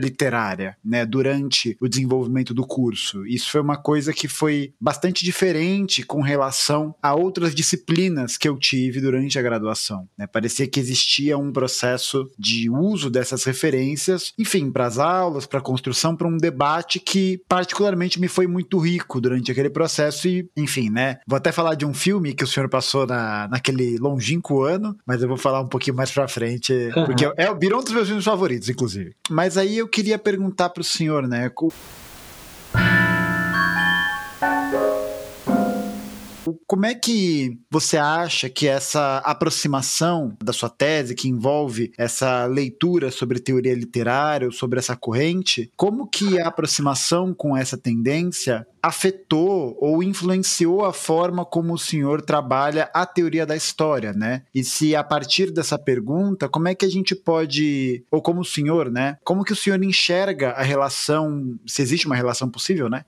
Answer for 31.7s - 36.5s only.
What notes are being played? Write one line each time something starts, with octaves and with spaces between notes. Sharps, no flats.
F2 A#2 F#3 D4 E4 F6 A6
C#6 G6 G#6
G#5 A6 G7
C#4 C#5 F#5 G5 A5
G#4 C5 C#5 D#5
G3 G#3 B3 C4 F5